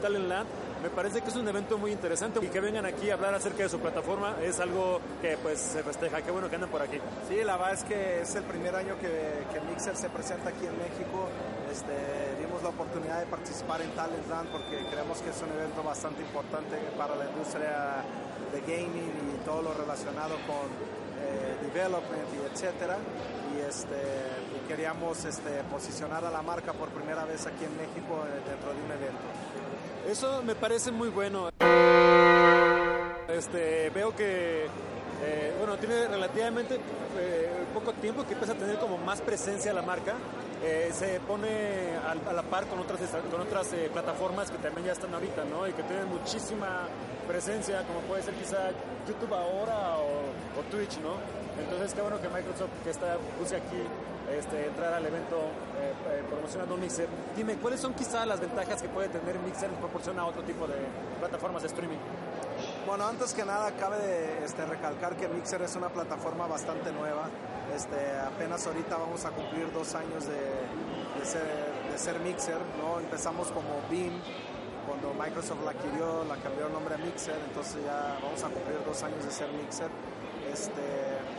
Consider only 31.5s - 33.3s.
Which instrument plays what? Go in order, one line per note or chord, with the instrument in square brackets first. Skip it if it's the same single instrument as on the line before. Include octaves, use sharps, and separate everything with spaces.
[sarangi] F3 [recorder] B4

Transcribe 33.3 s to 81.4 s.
Este, veo que eh, tiene relativamente eh, poco tiempo que empieza a tener como más presencia la marca. Se pone a, la par con otras, con otras plataformas que también ya están ahorita, ¿no? Y que tienen muchísima presencia, como puede ser quizá YouTube ahora o, o Twitch, ¿no? Entonces, qué bueno que Microsoft que está, busque aquí este, entrar al evento eh, eh, promocionando Mixer. Dime, ¿cuáles son quizá las ventajas que puede tener Mixer en proporción a otro tipo de plataformas de streaming? Bueno, antes que nada cabe de, este, recalcar que Mixer es una plataforma bastante nueva. Este, apenas ahorita vamos a cumplir dos años de ser Mixer, ¿no? Empezamos como Beam, cuando Microsoft la adquirió, la cambió el nombre a Mixer, entonces ya vamos a cumplir dos años de ser Mixer. Este,